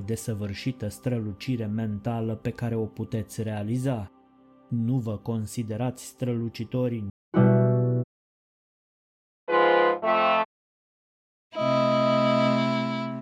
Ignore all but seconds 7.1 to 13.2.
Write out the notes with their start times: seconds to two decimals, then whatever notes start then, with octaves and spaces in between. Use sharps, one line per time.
7.34 B2 G3 E4 F#4
9.49 G#2 F3 G#3 F4 B4 C5
10.03 F2 A3
11.57 C3 A3 E4 D#5